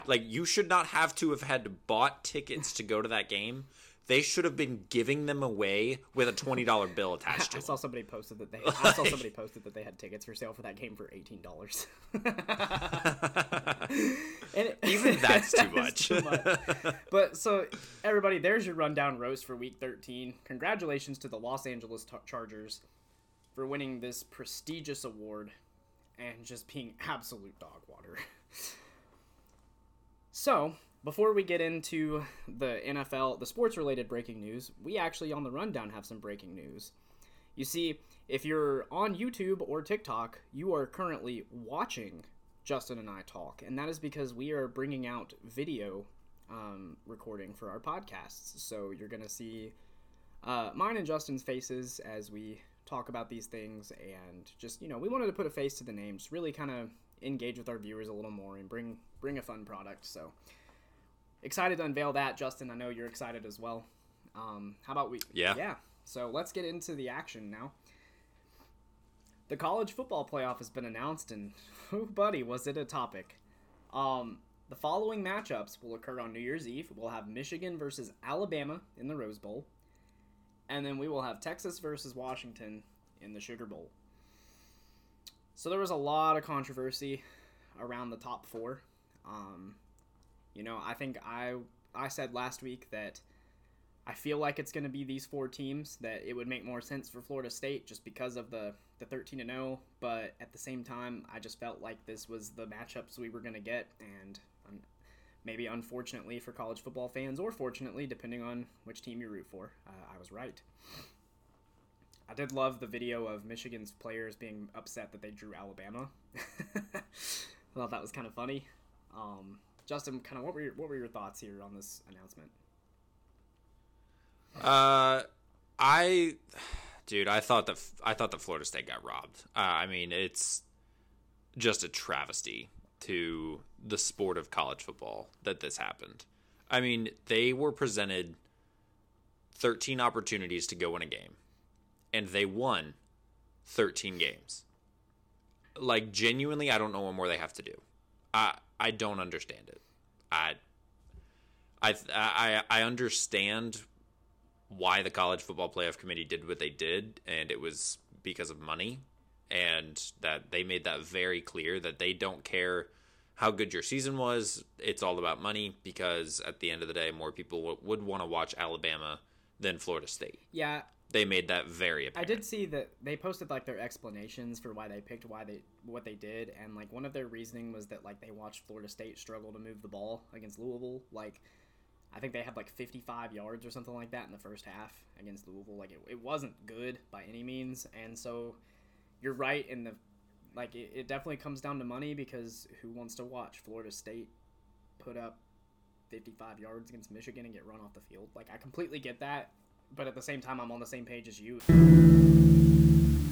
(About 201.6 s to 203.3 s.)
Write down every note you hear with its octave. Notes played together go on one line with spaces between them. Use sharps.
D2 E3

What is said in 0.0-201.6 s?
like you should not have to have had to bought tickets to go to that game. They should have been giving them away with a twenty dollar bill attached to I it. saw somebody posted that they. I saw somebody posted that they had tickets for sale for that game for eighteen dollars. Even that's too That is much. But so everybody, there's your rundown roast for Week 13. Congratulations to the Los Angeles Tar- Chargers for winning this prestigious award and just being absolute dog water. so before we get into the NFL, the sports-related breaking news, we actually on the rundown have some breaking news. You see, if you're on YouTube or TikTok, you are currently watching Justin and I talk, and that is because we are bringing out video um, recording for our podcasts. So you're going to see uh, mine and Justin's faces as we talk about these things, and just you know, we wanted to put a face to the names, really kind of engage with our viewers a little more and bring bring a fun product. So excited to unveil that, Justin. I know you're excited as well. Um, how about we? Yeah. Yeah. So let's get into the action now. The college football playoff has been announced, and oh, buddy, was it a topic? Um, the following matchups will occur on New Year's Eve. We'll have Michigan versus Alabama in the Rose Bowl, and then we will have Texas versus Washington in the Sugar Bowl. So there was a lot of controversy around the top four. Um, you know, I think I I said last week that I feel like it's going to be these four teams that it would make more sense for Florida State just because of the the 13 and 0, but at the same time I just felt like this was the matchups we were going to get and maybe unfortunately for college football fans or fortunately depending on which team you root for, uh, I was right. I did love the video of Michigan's players being upset that they drew Alabama. I thought that was kind of funny. Um, Justin, kind of what were your, what were your thoughts here on this announcement? Uh, I, dude, I thought that I thought that Florida State got robbed. Uh, I mean, it's just a travesty to the sport of college football that this happened. I mean, they were presented 13 opportunities to go win a game, and they won 13 games. Like genuinely, I don't know what more they have to do. I I don't understand it. I I I I understand why the college football playoff committee did what they did and it was because of money and that they made that very clear that they don't care how good your season was it's all about money because at the end of the day more people w- would want to watch Alabama than Florida State Yeah, they made that very apparent. I did see that they posted like their explanations for why they picked why they what they did, and like one of their reasoning was that like they watched Florida State struggle to move the ball against Louisville. Like, I think they had like 55 yards or something like that in the first half against Louisville. Like, it, it wasn't good by any means, and so you're right in the like it, it definitely comes down to money because who wants to watch Florida State put up 55 yards against Michigan and get run off the field? Like, I completely get that but at the same time, I'm on the same page as you.